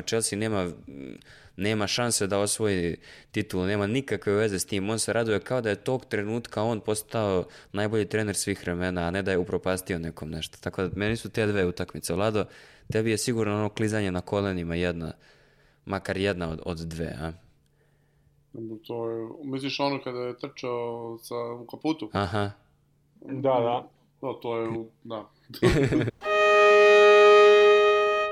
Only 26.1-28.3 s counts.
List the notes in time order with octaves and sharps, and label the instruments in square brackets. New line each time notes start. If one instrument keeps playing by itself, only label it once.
[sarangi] G#4 [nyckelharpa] D#5